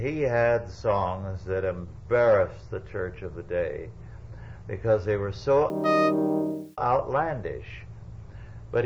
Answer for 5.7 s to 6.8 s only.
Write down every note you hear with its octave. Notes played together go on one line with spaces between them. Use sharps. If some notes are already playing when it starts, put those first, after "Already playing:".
Already playing: F#2 D#3 G3 D#4
D#5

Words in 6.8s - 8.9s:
outlandish. But